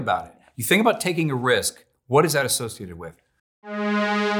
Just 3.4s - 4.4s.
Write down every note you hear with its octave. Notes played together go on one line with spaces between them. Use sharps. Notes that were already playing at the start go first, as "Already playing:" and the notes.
G#3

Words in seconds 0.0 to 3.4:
about it, you think about taking a risk, what is that associated with?